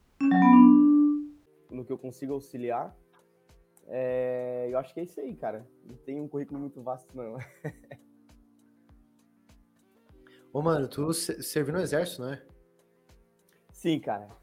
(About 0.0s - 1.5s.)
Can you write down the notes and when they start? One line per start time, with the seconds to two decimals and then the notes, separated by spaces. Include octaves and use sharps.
0.21 C#4
0.31 F#3
0.42 B3
0.53 D4